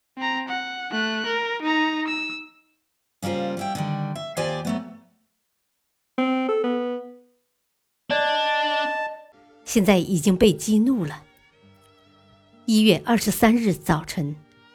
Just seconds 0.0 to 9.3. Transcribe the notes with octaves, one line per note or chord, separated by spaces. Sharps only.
C4 A#5
F#5
A3 F#6
A#4
D#4 A#5
E6
C#3 G3 A#3 F4 C5
G3 E4 G5
D3 D#3 G3
E5
D#2 F4 G4 C5 D5 G#5
F#3 A3 B3
C4
A4
B3
D4 D5 D#5 A5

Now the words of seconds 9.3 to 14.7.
现在已经被激怒了。一月二十三日早晨，